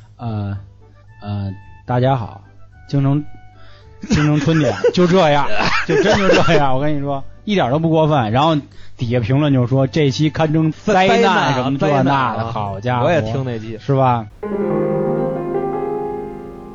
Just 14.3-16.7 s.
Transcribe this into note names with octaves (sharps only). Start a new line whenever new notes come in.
G#3
G3
F3
D#3
F3
G3
A#3
C4
F4
G4
G#4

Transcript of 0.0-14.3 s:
呃呃，大家好，京城京城春天就这样，就真就这样，我跟你说，一点都不过分。然后底下评论就说这期堪称灾难难什么这那的，啊好家伙，我也听那期，是吧？